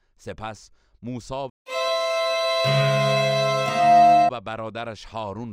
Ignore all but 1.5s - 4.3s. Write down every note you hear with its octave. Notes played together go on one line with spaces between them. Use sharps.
C5 E5
C#3 G#3
D2 D#4 F5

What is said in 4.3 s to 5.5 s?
و برادرش هارون